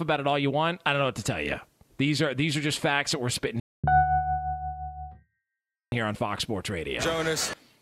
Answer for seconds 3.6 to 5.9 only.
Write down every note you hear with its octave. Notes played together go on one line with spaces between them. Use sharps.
D2 F#5